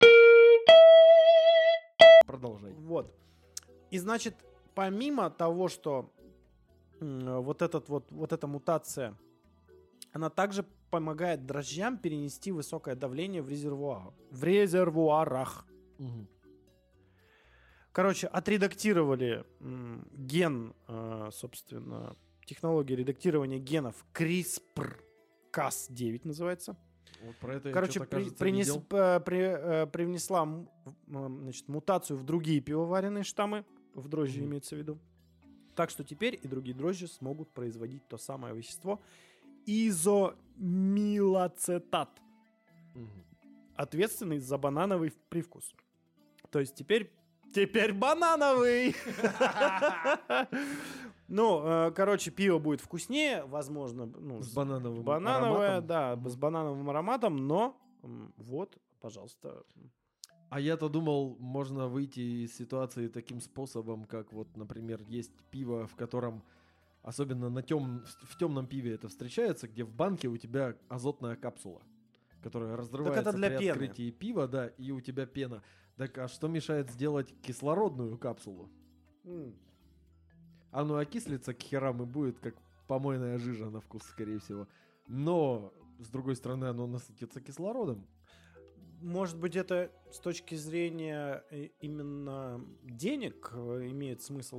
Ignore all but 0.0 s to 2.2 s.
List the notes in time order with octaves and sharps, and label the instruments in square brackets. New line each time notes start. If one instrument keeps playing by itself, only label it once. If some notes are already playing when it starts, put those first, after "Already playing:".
[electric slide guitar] A#4
E5
E5